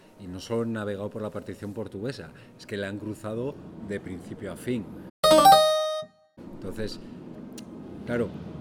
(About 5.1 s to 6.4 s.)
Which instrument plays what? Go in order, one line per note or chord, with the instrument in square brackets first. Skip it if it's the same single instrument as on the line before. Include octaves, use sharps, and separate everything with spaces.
[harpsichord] D#5
D#4
D4
G5
D#5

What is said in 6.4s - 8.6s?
Entonces, claro,